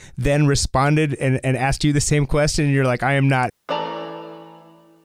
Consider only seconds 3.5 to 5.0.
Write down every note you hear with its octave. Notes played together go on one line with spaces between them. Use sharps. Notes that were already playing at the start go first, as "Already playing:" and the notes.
E3 A3 D5 A5 A#5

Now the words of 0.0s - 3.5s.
then responded and, and asked you the same question and you're like I am not